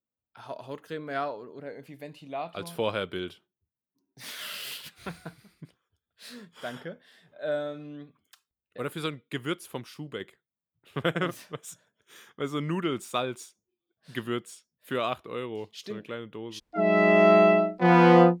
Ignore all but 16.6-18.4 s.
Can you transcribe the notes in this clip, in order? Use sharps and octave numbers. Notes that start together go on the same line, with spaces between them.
F#3 G#3 D#4 E5
F3 B3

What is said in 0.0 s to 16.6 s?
Ha- Hautcreme, ja, oder irgendwie Ventilator. als Vorherbild. Danke. Ähm, Oder für so ein Gewürz vom Schubeck. Was, weil so Nudelsalz-Gewürz für 8 Euro. So eine Stimmt. kleine Dose.